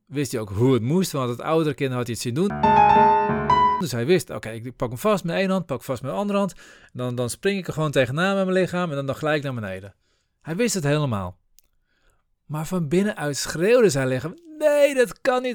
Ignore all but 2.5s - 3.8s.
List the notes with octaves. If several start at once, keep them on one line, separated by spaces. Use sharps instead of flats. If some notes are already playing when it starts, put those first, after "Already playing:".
Already playing: D2
G#3 A5
G#5
A5
G#3
D2
B5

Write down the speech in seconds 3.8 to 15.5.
Dus hij wist, oké, ik pak hem vast met één hand. Pak vast met de andere hand. Dan, dan spring ik er gewoon tegenaan met mijn lichaam. En dan, dan gelijk naar beneden. Hij wist het helemaal. Maar van binnenuit schreeuwde zijn lichaam. Nee, dat kan niet.